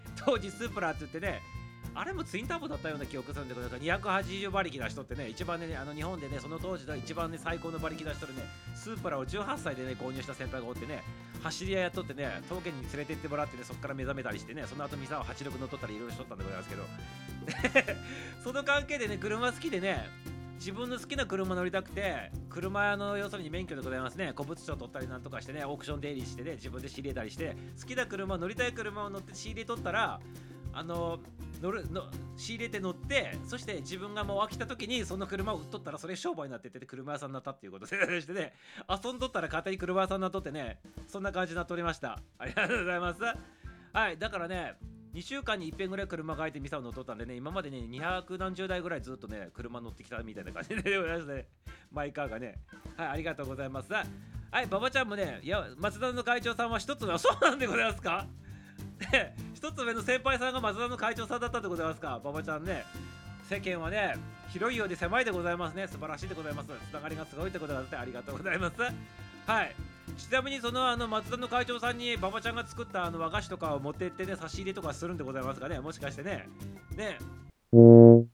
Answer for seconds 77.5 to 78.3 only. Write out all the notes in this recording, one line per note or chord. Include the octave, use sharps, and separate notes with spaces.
A#2